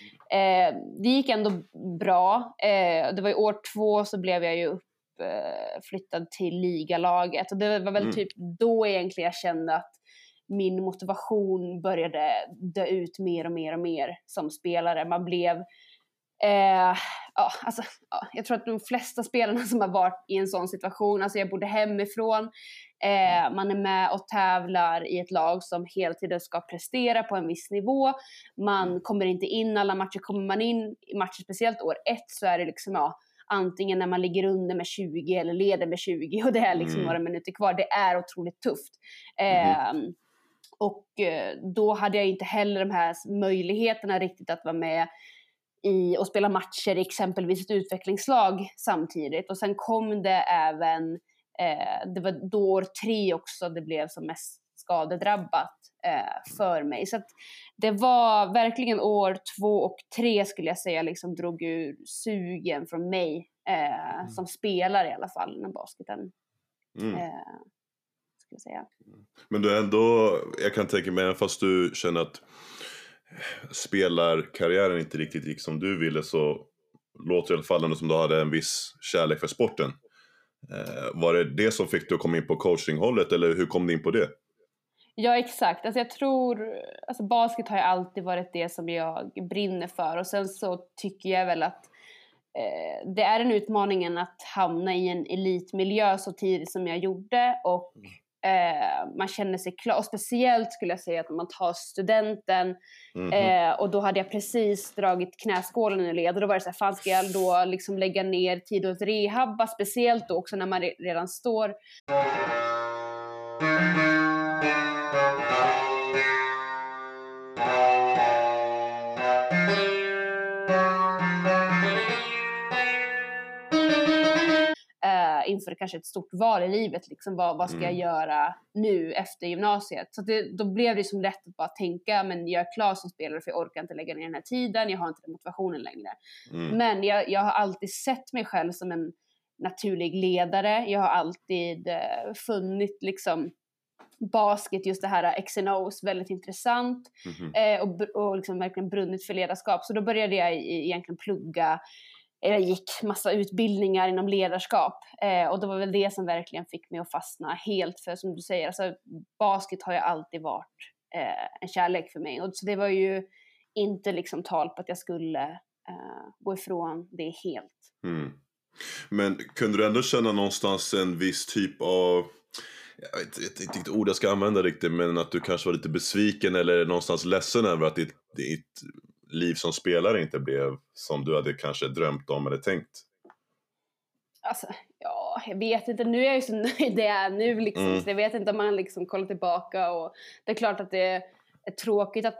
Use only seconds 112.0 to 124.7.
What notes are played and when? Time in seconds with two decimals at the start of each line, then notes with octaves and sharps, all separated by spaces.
112.08 C#3
112.20 C3
112.34 A#2
112.46 A#2
113.60 D#3
113.77 F3
113.94 D#3
114.61 D3
115.12 C#3
115.37 A#2
115.49 B2
115.62 C3
116.13 C3
117.57 A#2
117.65 B2
118.15 A#2
119.17 B2
119.51 F3
119.68 G3
120.68 F#3
121.19 F3
121.45 F#3
121.69 F3
121.82 G3
121.95 A3
122.08 A#3
122.71 B3
123.72 D#4
123.89 D4
124.06 D#4
124.23 D#4
124.35 E4
124.48 D#4